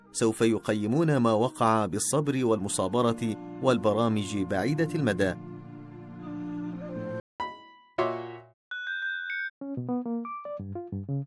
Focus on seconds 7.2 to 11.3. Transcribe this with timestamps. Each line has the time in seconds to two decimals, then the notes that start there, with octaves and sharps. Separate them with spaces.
7.40 B5
7.98 A#2 F#4 C#5 E5 C6 D6
8.71 F#6
8.87 G6
9.02 G6
9.30 C#7
9.61 C#4
9.77 B2
9.89 B3
10.06 A#3
10.25 D6
10.45 D5
10.59 G2
10.75 F4
10.92 G2
11.09 C#3